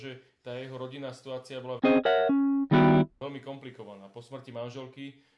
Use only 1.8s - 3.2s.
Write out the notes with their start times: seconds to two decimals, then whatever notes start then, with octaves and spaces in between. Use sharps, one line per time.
1.84 C4 C#4 G#4 C5 D#5
2.05 A#4 C#5 E5 F#5
2.29 C#4
2.71 D#3 G3 B3 E4 F#4 G4